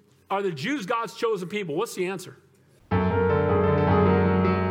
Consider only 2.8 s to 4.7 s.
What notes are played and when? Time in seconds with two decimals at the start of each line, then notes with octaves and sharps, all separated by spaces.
2.91 F#2 A4
3.10 F#2 A#4
3.29 D3 A4
3.49 F#2 G#4
3.63 D3 A4
3.78 A4
3.87 F#2 G#4
4.06 F#3 A#4
4.25 F#3
4.45 F#3